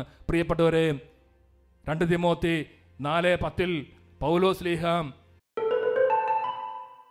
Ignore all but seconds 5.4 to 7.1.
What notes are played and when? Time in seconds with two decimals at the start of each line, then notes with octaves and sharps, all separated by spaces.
5.57 A4
5.71 B4
5.83 B4
5.96 C5
6.10 A5
6.28 A5
6.44 B5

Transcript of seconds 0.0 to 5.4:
പ്രിയപ്പെട്ടവരെ രണ്ട് തിമോത്തി നാല് പത്തിൽ പൗലോസ് ലീഹാം